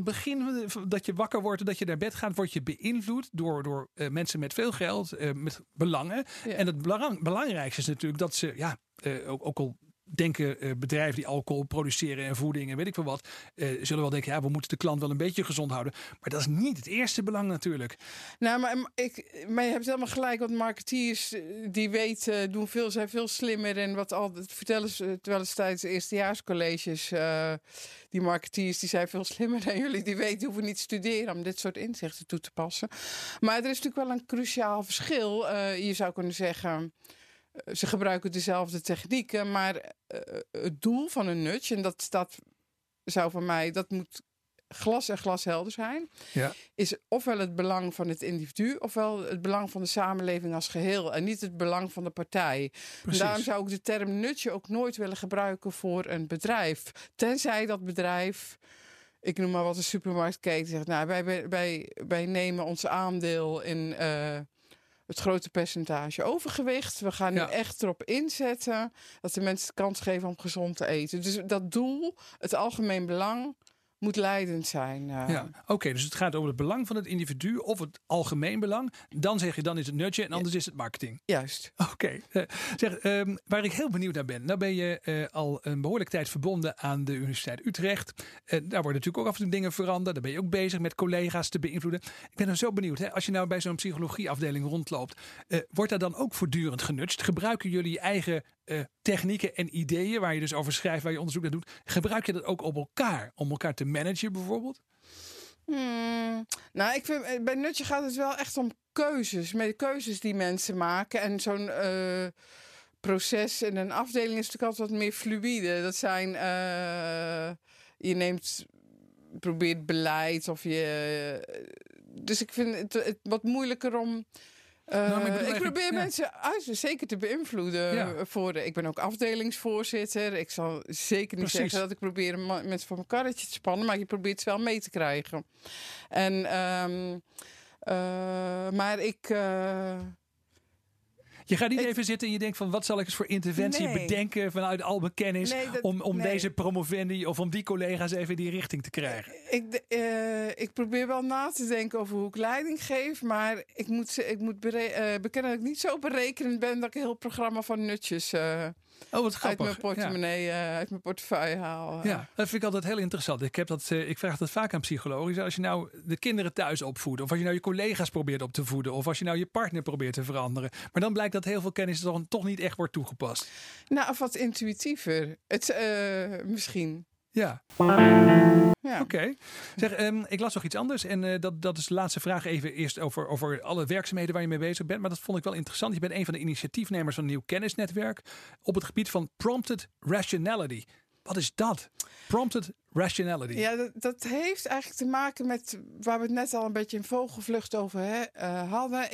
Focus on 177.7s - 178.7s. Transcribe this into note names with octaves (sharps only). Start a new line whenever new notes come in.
F3
G3
A2 F3 A3
E3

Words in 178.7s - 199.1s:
Ja. Oké. Zeg, um, ik las nog iets anders. En uh, dat, dat is de laatste vraag even eerst over, over alle werkzaamheden waar je mee bezig bent. Maar dat vond ik wel interessant. Je bent een van de initiatiefnemers van een nieuw kennisnetwerk op het gebied van prompted rationality. Wat is dat? Prompted rationality. Ja, dat, dat, heeft eigenlijk te maken met waar we het net al een beetje in vogelvlucht over hè, uh, hadden.